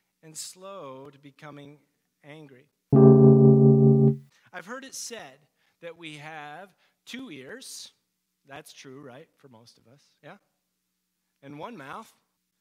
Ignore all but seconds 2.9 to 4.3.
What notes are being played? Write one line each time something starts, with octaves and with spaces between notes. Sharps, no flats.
C#3 A3 G4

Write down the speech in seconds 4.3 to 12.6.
I've heard it said that we have two ears. That's true, right? For most of us. Yeah? And one mouth,